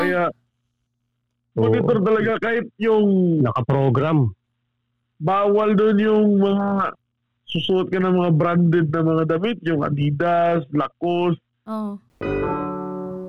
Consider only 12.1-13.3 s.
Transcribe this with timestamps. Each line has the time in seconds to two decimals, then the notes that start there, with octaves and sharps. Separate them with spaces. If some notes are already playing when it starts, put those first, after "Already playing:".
12.21 G1 B4 D#6
12.43 D3 F#3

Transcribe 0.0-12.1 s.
Kaya, Oo. monitor talaga kahit yung Nakaprogram. bawal doon yung mga susuot ka ng mga branded na mga damit, yung Adidas, Lacoste, Oh.